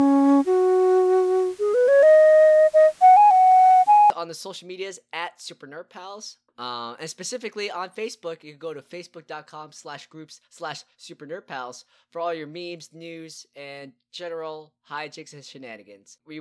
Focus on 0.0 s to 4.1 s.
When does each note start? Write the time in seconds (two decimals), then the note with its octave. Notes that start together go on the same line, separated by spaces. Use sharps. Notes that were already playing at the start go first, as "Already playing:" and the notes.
Already playing: C#4
0.46 F#4
1.60 G#4
1.74 B4
1.88 C#5
2.03 D#5
2.74 D#5
3.02 F#5
3.17 G#5
3.31 F#5
3.87 G#5